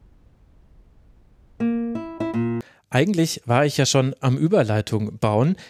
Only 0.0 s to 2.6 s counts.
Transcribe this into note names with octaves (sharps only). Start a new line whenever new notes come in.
A#3
E4
E4
A#2